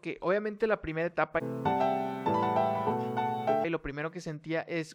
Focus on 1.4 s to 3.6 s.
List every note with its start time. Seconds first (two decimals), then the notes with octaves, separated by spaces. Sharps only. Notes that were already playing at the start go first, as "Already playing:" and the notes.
Already playing: C3 E3 A3
1.65 C3 G3 F#5 A5
1.80 E5 G5
2.26 A2 E3 G3 A5
2.34 B5
2.43 F#5 A5
2.56 E5 G5
2.75 B5
2.87 B2 A3 F#5 A5
3.17 F#5 A5
3.47 D3 A3 E5 G5